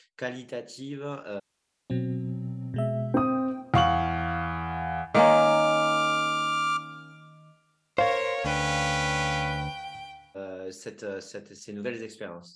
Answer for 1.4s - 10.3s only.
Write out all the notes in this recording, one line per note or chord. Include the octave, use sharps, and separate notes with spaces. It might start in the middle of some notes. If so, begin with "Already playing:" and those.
B2 F#3 C4
B2 G#3 E5
C4 G5 D#6
E2 F5 C#6 F#7
D#3 A#3 C#4 D6 F6
A#4 C5 C#5 F5
D2 C#4 D4 B4 G5